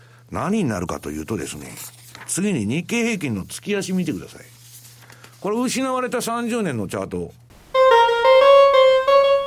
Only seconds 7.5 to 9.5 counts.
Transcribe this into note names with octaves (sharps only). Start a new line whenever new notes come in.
C5
A#4
A#4
C5
C#5
C5
C#5
C#5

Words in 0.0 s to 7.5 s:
何になるかというとですね、次に日経平均の月足見てください。これ失われた30年のチャート。